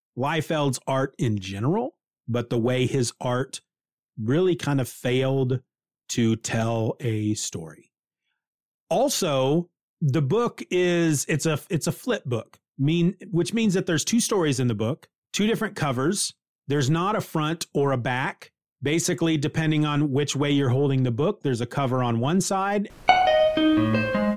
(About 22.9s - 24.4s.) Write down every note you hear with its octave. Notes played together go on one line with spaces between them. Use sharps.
F#5
D#5
D#4
A2
C5
G#3